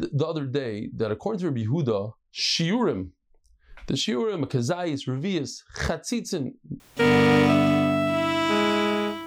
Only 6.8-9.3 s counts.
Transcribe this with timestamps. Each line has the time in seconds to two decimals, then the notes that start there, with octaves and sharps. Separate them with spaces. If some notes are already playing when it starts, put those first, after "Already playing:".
7.00 G2 D3 B3 A#4
7.50 E5
8.11 E4
8.49 G#3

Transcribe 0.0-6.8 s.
the other day, that according to Rabbi Yehuda, Shiurim, the Shiurim, Kazayis, Revius, Chatzitzim,